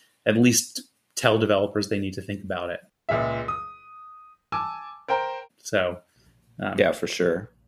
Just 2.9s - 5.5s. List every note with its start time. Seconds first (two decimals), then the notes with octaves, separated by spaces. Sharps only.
3.09 C#2 A#2 G#3 E5
3.48 D#6
4.52 G#5 A5 D6 E6
5.08 A#4 C5 G5 A#5